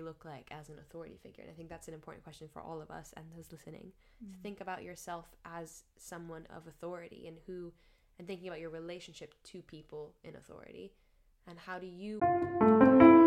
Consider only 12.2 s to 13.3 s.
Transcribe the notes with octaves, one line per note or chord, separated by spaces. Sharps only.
F4
F4
A3
C4
E4